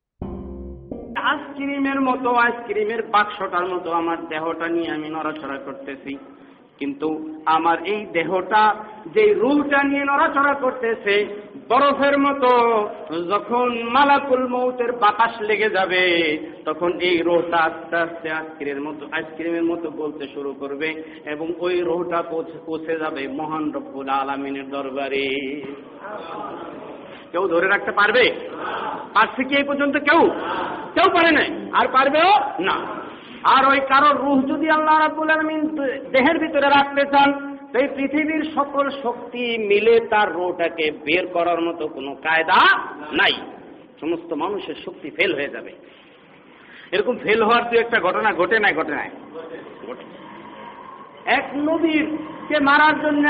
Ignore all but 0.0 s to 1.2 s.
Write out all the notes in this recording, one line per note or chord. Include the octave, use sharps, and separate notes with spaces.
C2 F3 G3
A#3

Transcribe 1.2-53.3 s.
আইসক্রিমের মতো আইসক্রিমের বাক্সটার মতো আমার দেহটা নিয়ে আমি নড়াচড়া করতেছি। কিন্তু আমার এই দেহটা যে রুহটা নিয়ে নড়াচড়া করতেছে, বরফের মতো, যখন মালাকুল মৌতের বাতাস লেগে যাবে, তখন এই রোহটা আস্তে আস্তে আইসক্রিমের মতো আইসক্রিমের মতো বলতে শুরু করবে এবং ওই রোহটা পৌঁছে যাবে মহান রব্বুল আলমিনের দরবারে। কেউ ধরে রাখতে পারবে? পারছে কি এই পর্যন্ত কেউ? কেউ পারে নাই। আর পারবেও না। আর ওই কারোর রুহ যদি আল্লাহ রাবুল আলমিন দেহের ভিতরে রাখতে চান এই পৃথিবীর সকল শক্তি মিলে তার রোটাকে বের করার মতো কোনো কায়দা নাই। সমস্ত মানুষের শক্তি ফেল হয়ে যাবে। এরকম ফেল হওয়ার দু একটা ঘটনা ঘটে নাই ঘটে নাই? এক নবীরকে মারার জন্য